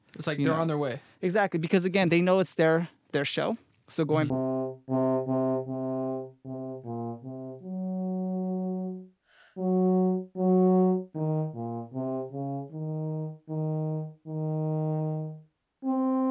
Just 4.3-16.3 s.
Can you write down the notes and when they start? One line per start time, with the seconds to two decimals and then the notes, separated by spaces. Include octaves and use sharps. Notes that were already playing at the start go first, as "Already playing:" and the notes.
Already playing: C3
4.89 C3
5.27 C3
5.67 C3
6.45 C3
6.84 A#2
7.23 C3
7.62 F#3
9.58 F#3
10.37 F#3
11.15 D#3
11.54 A#2
11.93 C3
12.31 C#3
12.71 D#3
13.49 D#3
14.27 D#3
15.84 C4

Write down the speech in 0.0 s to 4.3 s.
It's like they're know. on their way. Exactly, because again, they know it's their their show. So going mm-hmm.